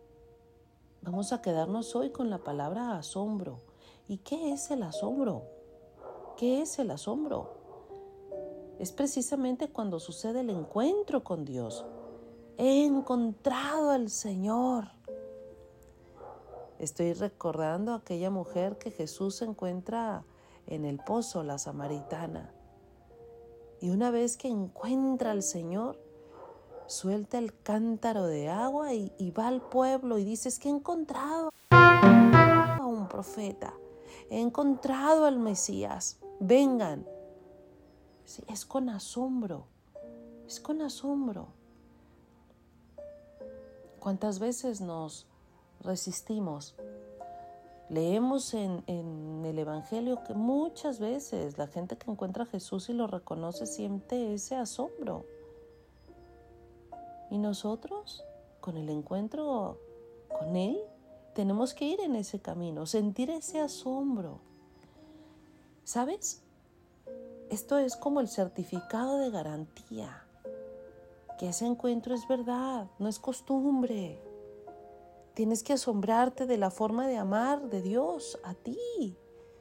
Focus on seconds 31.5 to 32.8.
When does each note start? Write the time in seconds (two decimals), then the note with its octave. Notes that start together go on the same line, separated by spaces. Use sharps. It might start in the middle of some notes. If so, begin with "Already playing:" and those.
31.72 B2 F4
32.03 G3 A#3
32.33 B2 E4